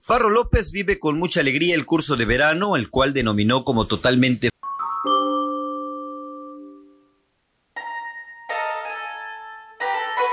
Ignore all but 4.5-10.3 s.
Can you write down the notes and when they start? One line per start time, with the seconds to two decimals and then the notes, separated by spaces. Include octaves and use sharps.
4.63 C#6
4.79 A#5 C#6 D#6 E6
5.04 D4 G4 C5 D6 G7
7.76 A#5
8.49 A4 D#5 F5 A#5
8.85 A4 G#5
9.80 G4 B4 A#5
9.94 A4
10.17 B4 C#5 F#5 B5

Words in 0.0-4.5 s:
Barro López vive con mucha alegría el curso de verano, el cual denominó como totalmente